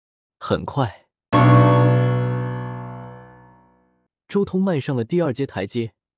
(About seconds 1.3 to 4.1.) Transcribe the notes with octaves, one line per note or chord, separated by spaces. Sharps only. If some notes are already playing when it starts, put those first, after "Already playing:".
B1 D4 C#6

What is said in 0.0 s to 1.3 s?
很快，